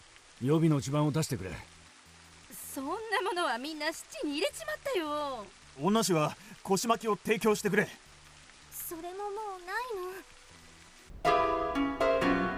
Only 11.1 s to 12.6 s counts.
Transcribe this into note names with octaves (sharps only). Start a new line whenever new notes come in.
E4 G4 G#4 B4 E5 F5
C#4
G#4 A#4 C5 E5
B2 F#3 G3 B3 C#4 F4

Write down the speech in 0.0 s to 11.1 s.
予備の地盤を出してくれ。そんなものはみんな七に入れちまったよ。女子は腰巻きを提供してくれそれももうないの？